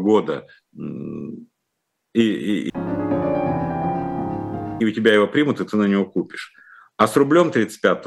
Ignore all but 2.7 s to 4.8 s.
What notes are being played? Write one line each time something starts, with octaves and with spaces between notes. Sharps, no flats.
G#2 F3 C#4
D4
G#4
F#2 D3 F3 C#5
D5
G5
E2 C3 E3 G#5
G5
F#2 C#3 F3 G5
G#2 F3
G#2 D#3 F5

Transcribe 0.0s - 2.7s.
года и, и,